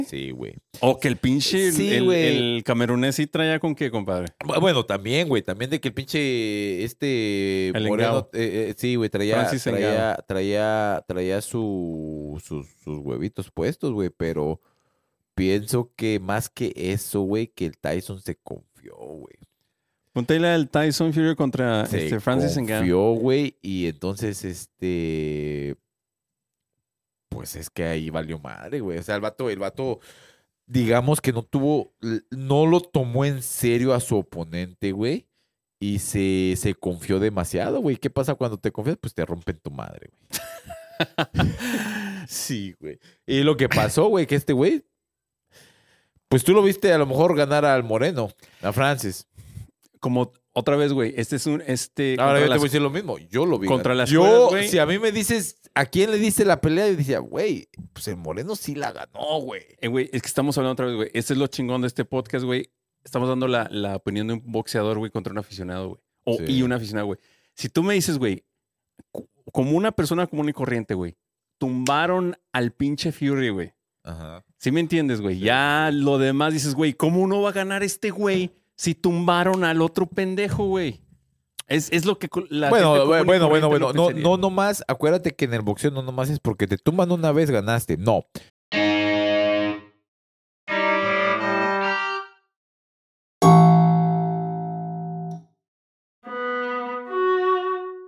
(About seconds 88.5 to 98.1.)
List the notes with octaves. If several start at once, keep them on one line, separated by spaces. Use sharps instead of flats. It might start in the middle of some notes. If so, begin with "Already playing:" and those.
G#3 D#4
G3 D#4 E4 G4 D5
A2
G3 D#5 A5
G4 A#5 F6
A1 C#6
B3
F#4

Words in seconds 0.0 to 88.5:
Sí, güey. O que el pinche... Sí, el, camerunés sí traía con qué, compadre. Bu- Bueno, también, güey, también de que el pinche este El moreno, eh, eh, sí, güey, traía, traía, traía, traía su, sus, sus huevitos puestos, güey, pero pienso que más que eso, güey, que el Tyson se confió, güey. Ponte la del Tyson Fury contra Se este, Francis confió, güey, y entonces, este, pues es que ahí valió madre, güey. O sea, el vato, el vato, digamos que no tuvo, no lo tomó en serio a su oponente, güey. Y se, se confió demasiado, güey. ¿Qué pasa cuando te confías? Pues te rompen tu madre, güey. sí, güey. Y lo que pasó, güey, que este güey, pues tú lo viste a lo mejor ganar al Moreno, a Francis. Como otra vez, güey, este es un, este... Ahora yo te voy a decir lo mismo. Yo lo vi. Contra las Yo, cuerdas, güey. si a mí me dices a quién le dice la pelea, yo decía, güey, pues el Moreno sí la ganó, güey. Eh, güey, es que estamos hablando otra vez, güey. Este es lo chingón de este podcast, güey. Estamos dando la, la opinión de un boxeador, güey, contra un aficionado, güey. O, Sí. Y un aficionado, güey. Si tú me dices, güey, como una persona común y corriente, güey, tumbaron al pinche Fury, güey. Ajá. ¿Sí me entiendes, güey? Sí. Ya lo demás dices, güey, ¿cómo no va a ganar este güey si tumbaron al otro pendejo, güey? Es, es lo que la Bueno, gente bueno, bueno, bueno. lo No, no nomás, acuérdate que en el boxeo no nomás es porque te tumban una vez, ganaste. No.